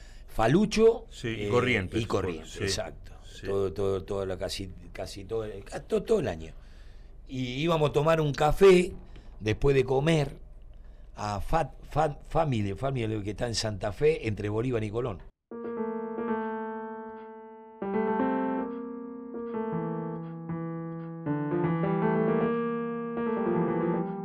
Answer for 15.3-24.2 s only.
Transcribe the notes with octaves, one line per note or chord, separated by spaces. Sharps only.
A#3
A#3
A3
A#3
A3
G3
A3
A3
C4
A#3
A#3
A3
E3
E3
D3
F3
E3
G3
A3
A3
A#3
A#3
A#3
A3
G3
F3
E3
E3
F3
G3